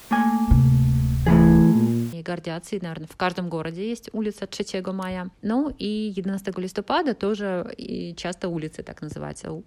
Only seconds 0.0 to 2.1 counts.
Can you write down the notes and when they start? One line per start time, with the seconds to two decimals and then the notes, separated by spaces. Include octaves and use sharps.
0.11 A3 A#3 G#5
0.50 D1 C3
1.26 E3 A3 E4 G#4
1.75 A#2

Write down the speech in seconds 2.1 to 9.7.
ей гордятся. И, наверное, в каждом городе есть улица 3 мая. Ну, и 11 листопада тоже и часто улицы так называются,